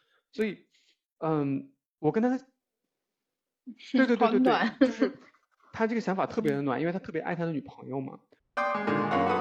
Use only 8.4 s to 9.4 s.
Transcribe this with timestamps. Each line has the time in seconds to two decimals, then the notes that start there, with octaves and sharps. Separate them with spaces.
8.57 D5 G5 C6 D#6
8.75 G#3
8.87 A#2 D3 D#3 G#3
9.11 F#2 A#3 F4 C#5 F#5
9.26 F#4 A4 B4 D#6